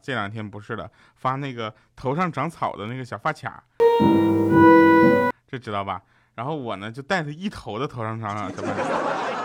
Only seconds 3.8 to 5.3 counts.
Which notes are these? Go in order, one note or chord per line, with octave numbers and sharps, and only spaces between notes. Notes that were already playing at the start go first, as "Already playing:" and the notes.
Already playing: A#4
G#2 E3 G3
G#2 E3 G3 B4
G3 B3 G4 C#5